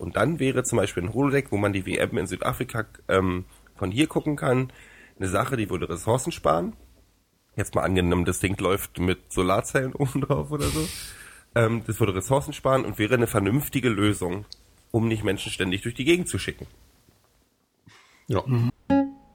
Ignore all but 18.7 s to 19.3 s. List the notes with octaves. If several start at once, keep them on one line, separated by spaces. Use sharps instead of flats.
C#4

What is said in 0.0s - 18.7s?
Und dann wäre zum Beispiel ein Holodeck, wo man die WM in Südafrika ähm, von hier gucken kann, eine Sache, die würde Ressourcen sparen. Jetzt mal angenommen, das Ding läuft mit Solarzellen oben drauf oder so. Ähm, das würde Ressourcen sparen und wäre eine vernünftige Lösung, um nicht Menschen ständig durch die Gegend zu schicken. Ja.